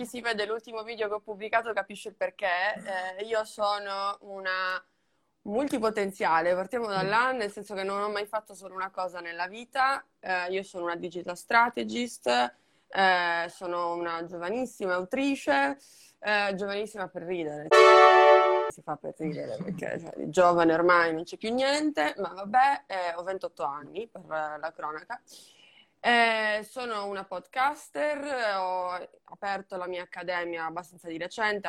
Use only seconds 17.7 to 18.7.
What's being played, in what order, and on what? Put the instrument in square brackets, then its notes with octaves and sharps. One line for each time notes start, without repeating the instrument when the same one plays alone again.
[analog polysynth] F#4 A4 D5 E5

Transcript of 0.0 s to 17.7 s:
si vede l'ultimo video che ho pubblicato capisce il perché. Eh, io sono una multipotenziale, partiamo da là, nel senso che non ho mai fatto solo una cosa nella vita. Eh, io sono una digital strategist, eh, sono una giovanissima autrice, eh, giovanissima per ridere,